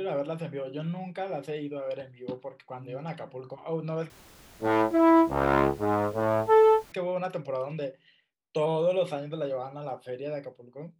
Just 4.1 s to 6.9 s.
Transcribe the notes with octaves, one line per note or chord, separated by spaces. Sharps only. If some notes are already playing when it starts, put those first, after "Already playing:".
A2
E4
C#2
G#2
A2
A4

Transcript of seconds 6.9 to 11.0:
que hubo una temporada donde todos los años la llevaban a la feria de Acapulco?